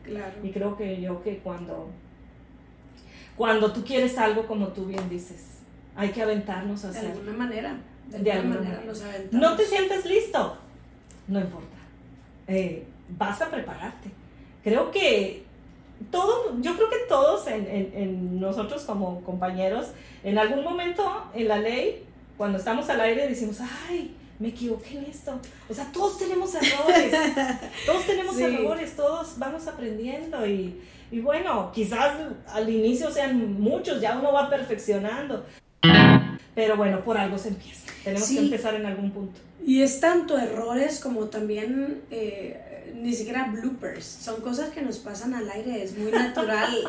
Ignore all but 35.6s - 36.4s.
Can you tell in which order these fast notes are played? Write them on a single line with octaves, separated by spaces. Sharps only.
E3 F#2 G#3 C3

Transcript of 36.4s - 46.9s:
pero bueno, por algo se empieza. Tenemos Sí. que empezar en algún punto. Y es tanto errores como también eh, ni siquiera bloopers. Son cosas que nos pasan al aire, es muy natural.